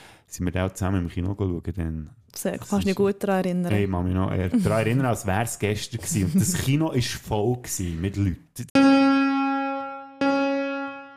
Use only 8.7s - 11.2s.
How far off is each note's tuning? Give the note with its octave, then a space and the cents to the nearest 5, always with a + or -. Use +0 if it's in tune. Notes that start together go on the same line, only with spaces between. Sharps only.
C#4 -30
C#4 -10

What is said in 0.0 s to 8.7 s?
sind wir da auch zusammen im Kino schauen. Dann Sehr, kannst du dich gut daran erinnern? Hey, ich kann mich noch daran erinnern, als wäre es gestern gewesen. Und das Kino war voll gewesen mit Leuten. Das